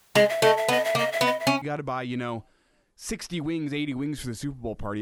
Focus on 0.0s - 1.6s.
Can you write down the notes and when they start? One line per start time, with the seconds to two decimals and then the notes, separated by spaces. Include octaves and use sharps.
0.15 G#3 D#5
0.29 E5
0.42 A3 D#5
0.57 E5
0.68 B3 D#5
0.85 E5
0.95 A#3
0.98 D#5
1.12 E5
1.21 B3
1.26 D#5
1.40 E5
1.47 C#4